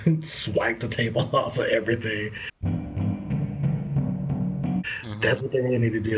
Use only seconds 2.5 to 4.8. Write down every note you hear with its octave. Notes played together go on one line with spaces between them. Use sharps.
G2 E3 B3 D4
G2 E3 B3 D4
C#3 E3 G3
C#3 E3 G3
C#3 F#3 B3
C#3 F#3 B3
F#3 B3 D4